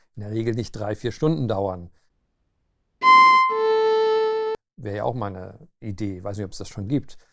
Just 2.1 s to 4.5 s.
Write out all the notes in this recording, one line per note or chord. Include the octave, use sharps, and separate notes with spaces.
C6
A4